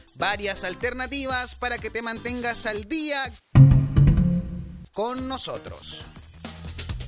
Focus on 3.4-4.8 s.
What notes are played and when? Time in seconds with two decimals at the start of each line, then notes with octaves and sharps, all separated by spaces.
3.55 C3
3.71 C3
3.96 D3
4.07 E3
4.17 F3